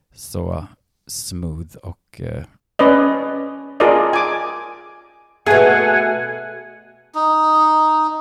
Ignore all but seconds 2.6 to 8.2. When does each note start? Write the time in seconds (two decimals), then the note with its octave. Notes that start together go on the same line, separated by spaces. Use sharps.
2.79 C#4 B4 D5 D#5
3.80 F4 G#4 A#4 D5 D#5
4.13 G#5 D6
5.46 B2 A3 G#4 F#5 G#5
7.15 D#4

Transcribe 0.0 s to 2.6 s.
så smooth och eh,